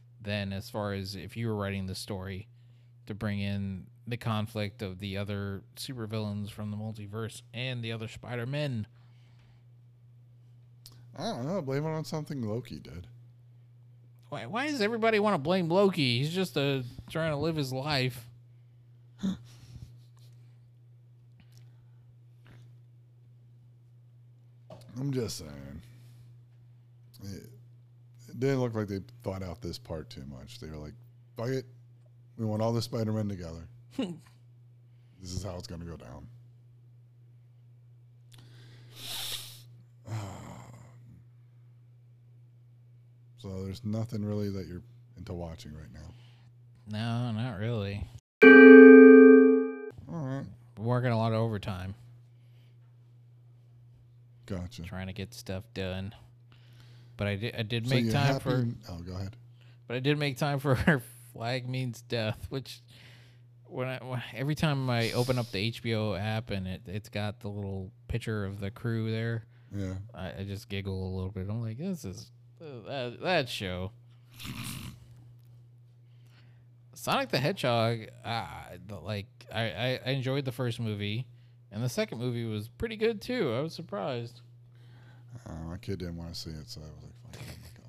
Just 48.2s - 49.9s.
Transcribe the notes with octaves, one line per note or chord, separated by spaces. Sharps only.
C4 G#4 A4 G6 D7